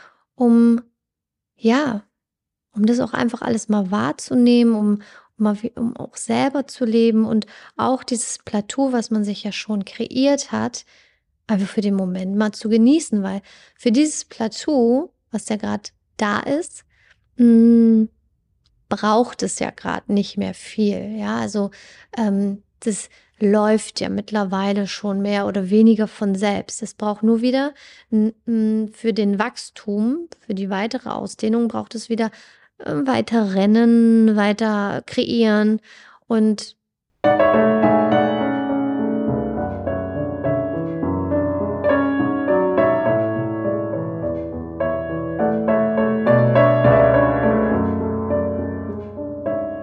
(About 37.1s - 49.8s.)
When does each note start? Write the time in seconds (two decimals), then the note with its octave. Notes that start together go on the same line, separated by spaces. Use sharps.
37.24 G#2 D5 F#5
37.39 C#5 E5
37.53 A3 C#5 E5
37.82 G#2 E5 G#5
38.12 G#2 D5 F#5
38.41 C#4
38.69 C#4
38.99 A3
39.28 C#2
39.57 F#2 D5 F#5
39.86 F#2 C#5 E5
40.15 D3 D5
40.44 D3 C#5 E5
40.73 E3
41.03 F#2
41.31 D4
41.60 G#3
41.84 D5
41.89 C#4 C#5
42.19 G#2
42.48 F#3 D5
42.78 G#2 C#5 E5
43.06 A2 C#5 E5
43.36 A2
43.64 G#3 D5
43.93 E3 C#5
44.22 E2 D5
44.52 E2
44.80 E2 C#5 E5
45.09 E3
45.39 A3 D5 F#5
45.68 A3 C#5 E5
45.97 A3 C#5
46.26 B2 D5
46.55 D4 C#5 E5
46.84 C#2 D5
46.92 E5
46.99 D5
47.14 D4 C#5
47.43 A3 D5
47.71 F#2
48.00 A3
48.30 F#2 D5
48.58 F#2
48.88 G#3
49.17 D4
49.46 G#2 C#5 E5